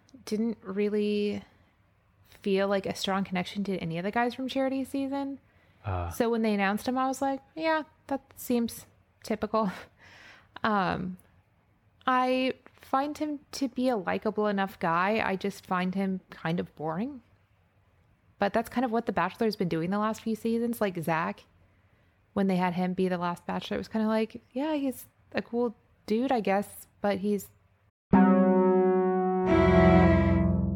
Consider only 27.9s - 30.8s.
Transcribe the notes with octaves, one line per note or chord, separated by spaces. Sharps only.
F#3 G3 C4
C2 F2 F3 E4